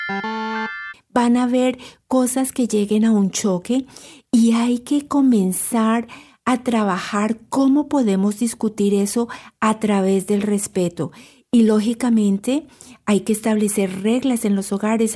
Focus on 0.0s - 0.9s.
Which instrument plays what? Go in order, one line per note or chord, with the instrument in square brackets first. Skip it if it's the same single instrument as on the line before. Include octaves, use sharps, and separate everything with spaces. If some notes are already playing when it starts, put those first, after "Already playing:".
Already playing: [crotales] F6 A6 C7
[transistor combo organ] G3
A3
[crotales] D6 G6 C7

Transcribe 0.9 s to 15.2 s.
van a haber cosas que lleguen a un choque y hay que comenzar a trabajar cómo podemos discutir eso a través del respeto. Y lógicamente hay que establecer reglas en los hogares.